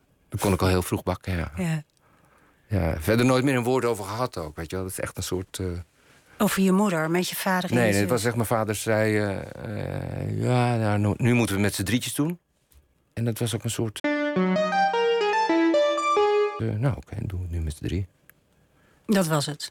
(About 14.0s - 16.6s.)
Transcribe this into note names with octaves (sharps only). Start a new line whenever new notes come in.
D4
F#3
D#5
G5
A#4
G#4
A5
E4
D5
D6
G#4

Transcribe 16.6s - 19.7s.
eh, nou, oké, doen we het nu met z'n drie. Dat was het.